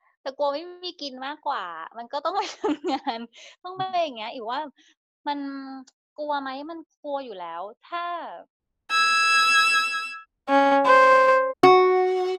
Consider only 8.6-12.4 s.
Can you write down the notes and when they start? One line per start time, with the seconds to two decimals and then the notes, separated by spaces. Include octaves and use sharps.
8.91 E6 G#6
10.49 C#4
10.86 C5
11.63 F#4